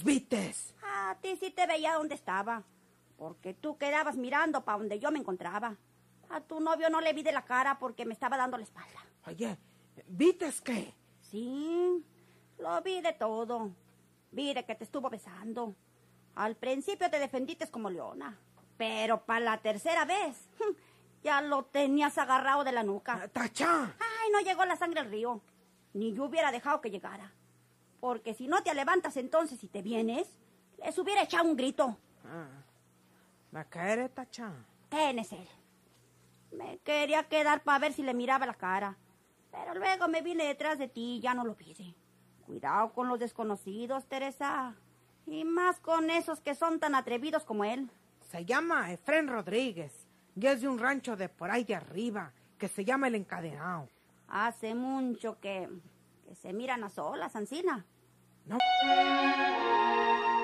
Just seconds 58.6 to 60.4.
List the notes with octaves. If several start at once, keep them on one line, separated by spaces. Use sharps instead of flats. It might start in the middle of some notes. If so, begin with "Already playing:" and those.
Already playing: F#5
C#4 F#4
G#5
A#3 F4 G#4 A#5